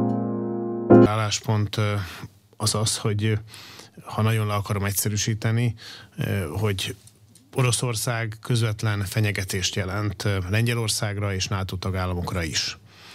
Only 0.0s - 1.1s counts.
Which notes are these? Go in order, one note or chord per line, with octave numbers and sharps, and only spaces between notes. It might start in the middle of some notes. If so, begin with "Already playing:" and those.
Already playing: A#2 G#3 C4
A#2 G#3 C4 F4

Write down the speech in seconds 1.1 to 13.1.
álláspont az az, hogy ha nagyon le akarom egyszerűsíteni, hogy Oroszország közvetlen fenyegetést jelent Lengyelországra és NATO tagállamokra is